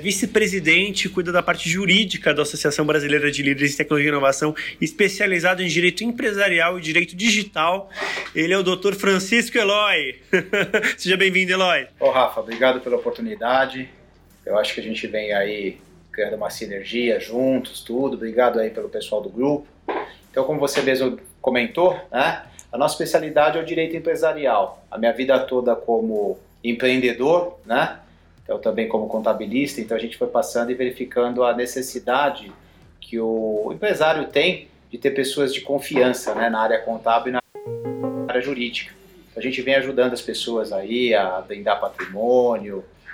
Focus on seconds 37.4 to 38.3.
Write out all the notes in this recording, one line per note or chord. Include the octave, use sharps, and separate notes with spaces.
G#4
A#2 A#4
C4 G#4
C4 C#5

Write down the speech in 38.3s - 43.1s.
área jurídica. A gente vem ajudando as pessoas aí a blindar patrimônio,